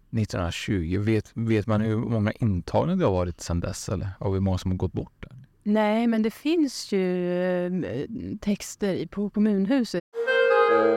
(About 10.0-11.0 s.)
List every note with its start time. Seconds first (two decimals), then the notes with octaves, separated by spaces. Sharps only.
10.15 A#4
10.27 C5
10.50 G#4
10.70 A2